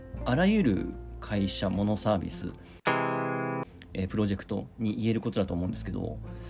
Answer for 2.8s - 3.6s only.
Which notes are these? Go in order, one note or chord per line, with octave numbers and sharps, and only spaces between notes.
C3 E3 G#3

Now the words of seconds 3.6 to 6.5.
えー、プロジェクトに言えることだと思うんですけど